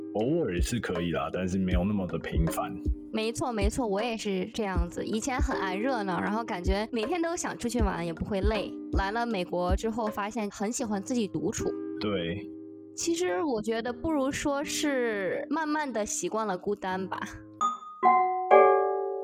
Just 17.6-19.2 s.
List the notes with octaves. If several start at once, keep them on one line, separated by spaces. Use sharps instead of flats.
D#6
F#4 F#5
G4 A4 C#5 D5 F#5 G#5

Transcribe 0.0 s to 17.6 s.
偶尔是可以啦，但是没有那么的频繁。没错，没错，我也是这样子。以前很爱热闹，然后感觉每天都想出去玩，也不会累。来了美国之后，发现很喜欢自己独处。对，其实我觉得不如说是慢慢的习惯了孤单吧。